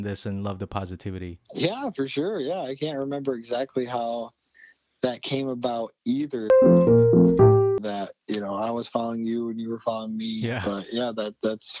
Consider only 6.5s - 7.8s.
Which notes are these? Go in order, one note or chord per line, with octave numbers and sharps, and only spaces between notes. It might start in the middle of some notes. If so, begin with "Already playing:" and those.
Already playing: C5
F3 A3 C4
A#2 A#4
F3 A3 C4
A2 G4